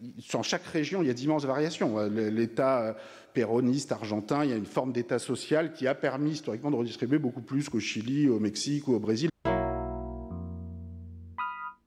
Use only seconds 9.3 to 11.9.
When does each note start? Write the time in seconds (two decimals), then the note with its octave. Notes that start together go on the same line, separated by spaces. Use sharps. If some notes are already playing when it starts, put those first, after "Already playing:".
9.45 B1 F#3 A#3 E4
10.31 F2
11.38 B5 D#6 F6